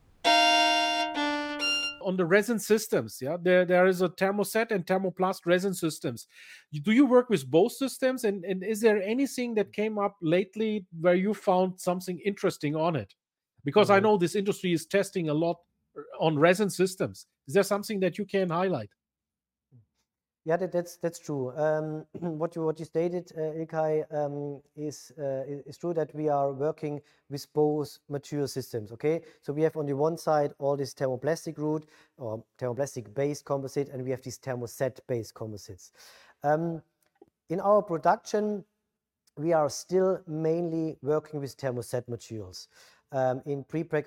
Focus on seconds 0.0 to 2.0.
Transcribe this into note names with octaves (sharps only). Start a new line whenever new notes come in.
D#4 F5
D4
F6